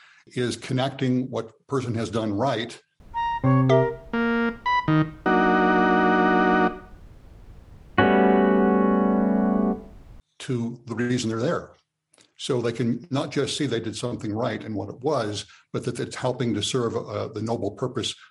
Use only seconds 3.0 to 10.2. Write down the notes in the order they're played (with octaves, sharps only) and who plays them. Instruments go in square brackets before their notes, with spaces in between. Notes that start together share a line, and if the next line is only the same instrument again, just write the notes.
[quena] A#5
[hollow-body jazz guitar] C3 [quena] C#5
[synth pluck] G4 E5 [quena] A#4
[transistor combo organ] A#3
B5
D#3
F#3 A#3 D4 D#4 F#4
[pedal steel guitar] G3 A3 B3 C#4 F#4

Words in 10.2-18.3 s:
to the reason they're there. So they can not just see they did something right and what it was, but that it's helping to serve uh, the noble purpose